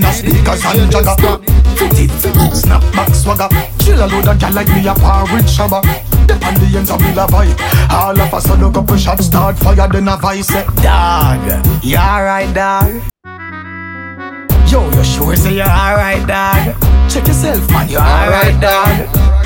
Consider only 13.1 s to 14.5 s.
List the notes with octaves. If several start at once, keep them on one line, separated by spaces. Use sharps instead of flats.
F#2 F#4
E4
F#2 D#4
E4
F#2
C4
C#4 F#4
E4